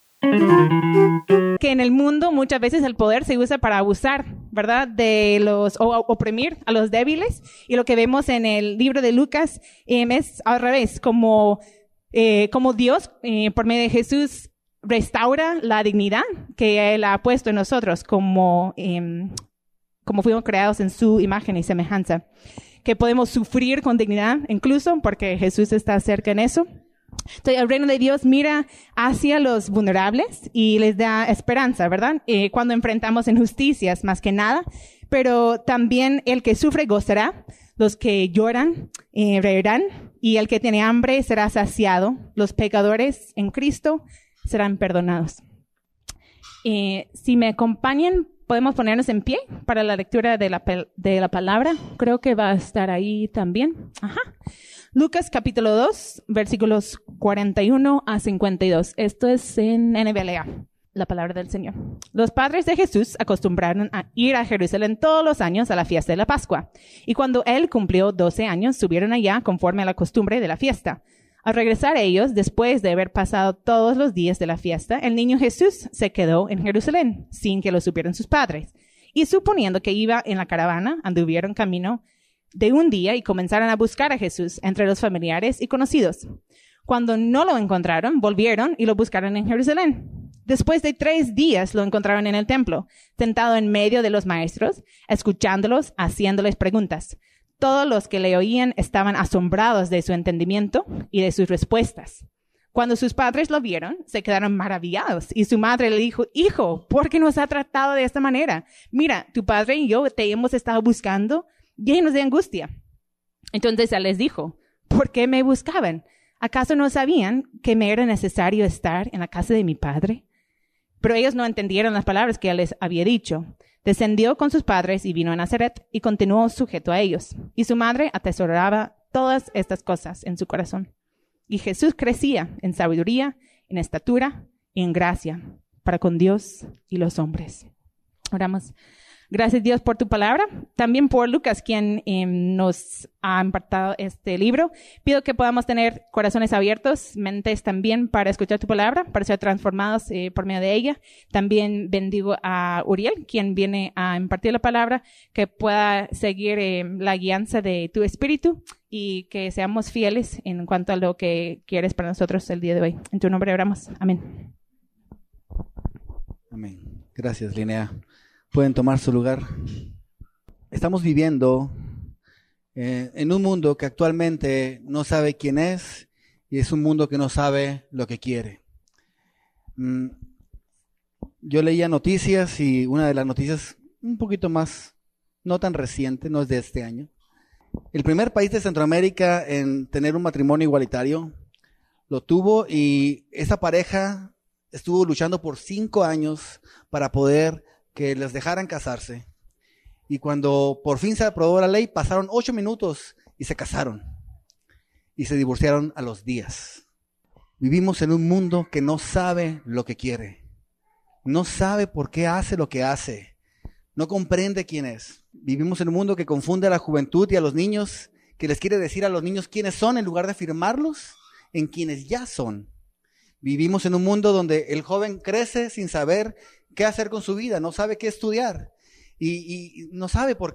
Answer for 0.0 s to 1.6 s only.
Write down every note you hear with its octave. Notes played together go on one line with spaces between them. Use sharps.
C#4
G#3
G3 E4
E3 F4
D#3
E3
E3
G4
F#3 G4